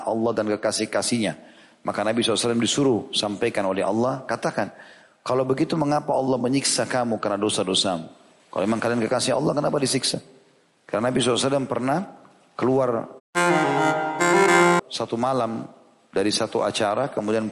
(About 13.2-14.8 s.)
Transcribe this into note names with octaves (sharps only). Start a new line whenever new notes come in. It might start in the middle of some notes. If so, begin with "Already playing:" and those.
F3
D#3
C#3
D#3
F3
G3
F3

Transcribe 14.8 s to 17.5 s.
satu malam dari satu acara, kemudian